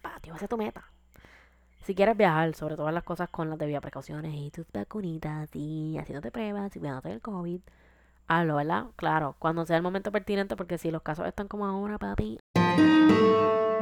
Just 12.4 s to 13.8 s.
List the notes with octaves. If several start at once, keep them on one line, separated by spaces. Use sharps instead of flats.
F3
D#4
A3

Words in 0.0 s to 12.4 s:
patio, esa es tu meta. Si quieres viajar, sobre todas las cosas con las debidas precauciones y tus vacunitas y haciéndote pruebas y cuidándote del COVID, hazlo, ¿verdad? Claro, cuando sea el momento pertinente, porque si los casos están como ahora, papi